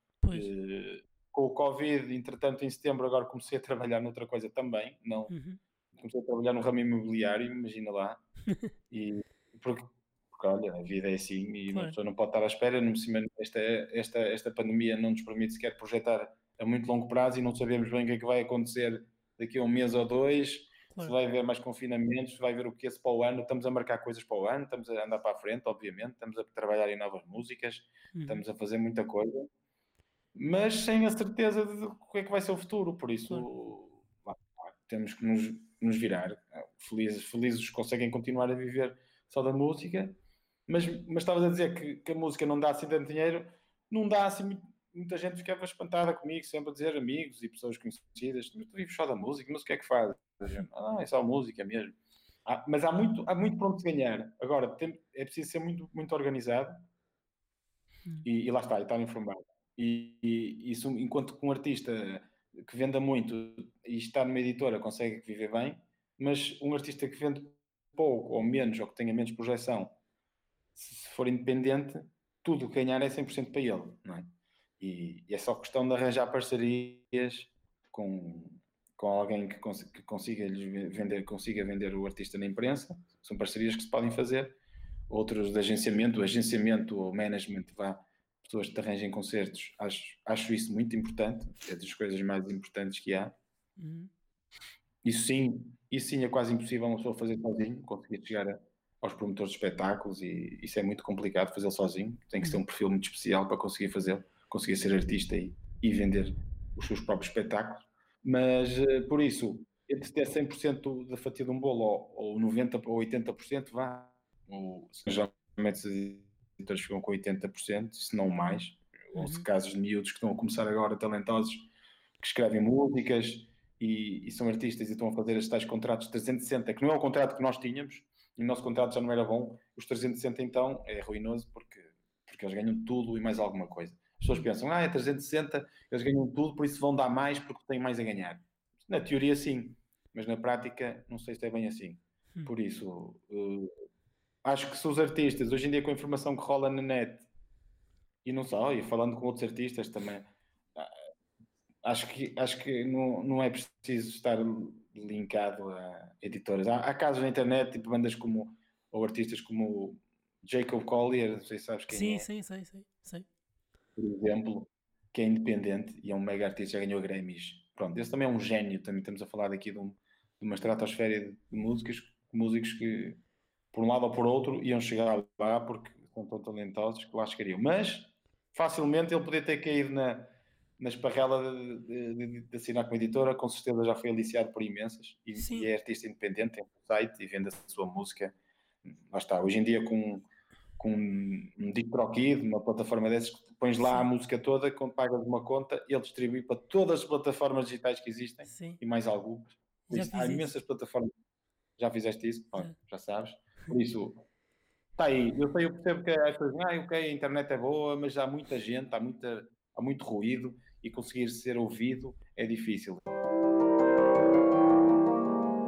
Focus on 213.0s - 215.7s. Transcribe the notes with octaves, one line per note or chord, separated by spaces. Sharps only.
G3 C5
E4
G3
G3 A#4
C4 C5
G3 C#5
E3 C#5
E3 F5
E3 G5
A#3
A#3
A#3
G#3
G#3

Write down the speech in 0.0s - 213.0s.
Pois. Uh, com o Covid, entretanto, em setembro, agora comecei a trabalhar noutra coisa também, não. Uhum comecei a trabalhar no ramo imobiliário, imagina lá. E porque, porque olha, a vida é assim e claro. uma pessoa não pode estar à espera. No esta, esta, esta pandemia não nos permite sequer projetar a muito longo prazo e não sabemos bem o que é que vai acontecer daqui a um mês ou dois. Claro. Se vai haver mais confinamentos, se vai haver o que é para o ano. Estamos a marcar coisas para o ano, estamos a andar para a frente, obviamente. Estamos a trabalhar em novas músicas, uhum. estamos a fazer muita coisa, mas sem a certeza de o que é que vai ser o futuro. Por isso, claro. temos que nos nos virar. Felizes, felizes conseguem continuar a viver só da música, mas, mas estavas a dizer que, que, a música não dá assim tanto dinheiro, não dá assim, muita gente ficava espantada comigo, sempre a dizer amigos e pessoas conhecidas, mas tu vives só da música, mas o que é que faz? Ah, é só música mesmo. Ah, mas há muito, há muito pronto de ganhar. Agora, tem, é preciso ser muito, muito organizado hum. e, e, lá está, e estar informado. E, e isso, enquanto que um artista que venda muito e está numa editora consegue viver bem, mas um artista que vende pouco ou menos ou que tenha menos projeção, se for independente, tudo o que ganhar é 100% para ele, não é? E, e, é só questão de arranjar parcerias com, com alguém que, cons que consiga vender, consiga vender o artista na imprensa, são parcerias que se podem fazer, outros de agenciamento, o agenciamento ou management vá pessoas que te arranjem concertos, acho, acho isso muito importante, é das coisas mais importantes que há. Uhum. Isso sim, isso sim é quase impossível uma pessoa fazer sozinho, conseguir chegar a, aos promotores de espetáculos e isso é muito complicado fazê-lo sozinho, tem que ser um perfil muito especial para conseguir fazê-lo, conseguir ser artista e, e vender os seus próprios espetáculos. Mas eh, por isso, entre ter 100% da fatia de um bolo ou, ou 90% ou 80%, vá, ou se já metes editores ficam com 80%, se não mais. Uhum. Ou se casos de miúdos que estão a começar agora, talentosos, que escrevem músicas e, e, são artistas e estão a fazer estes tais contratos de 360, que não é o contrato que nós tínhamos, e o nosso contrato já não era bom. Os 360 então é ruinoso porque, porque eles ganham tudo e mais alguma coisa. As pessoas pensam, ah, é 360, eles ganham tudo, por isso vão dar mais porque têm mais a ganhar. Na teoria, sim, mas na prática não sei se é bem assim. Hum. Por isso, uh, acho que se os artistas, hoje em dia com a informação que rola na net, e não só, e falando com outros artistas também, ah, acho que, acho que não, não é preciso estar linkado a editoras. Há, há casos na internet, tipo bandas como, ou artistas como Jacob Collier, não sei se sabes quem sim, é. Sim, sim, sim, sim. Por exemplo, que é independente e é um mega artista, já ganhou Grammys. Pronto, esse também é um gênio, também estamos a falar aqui de, um, de uma estratosfera de músicas, músicos que, por um lado ou por outro, iam chegar lá porque são tão talentosos que lá chegariam. Mas, facilmente, ele podia ter caído na, na esparrela de, de, de, assinar como editora, com certeza já foi aliciado por imensas e, e, é artista independente, tem um site e vende a sua música. Lá está, hoje em dia com, com um DistroKid, uma plataforma dessas, que pões lá a música toda, quando pagas uma conta, ele distribui para todas as plataformas digitais que existem Sim. e mais algumas. Há imensas isso. plataformas. Já fizeste isso? já. já sabes. Por isso, está aí. Eu, sei, eu percebo que as pessoas ah, ok, a internet é boa, mas há muita gente, há, muita, há muito ruído e conseguir ser ouvido é difícil.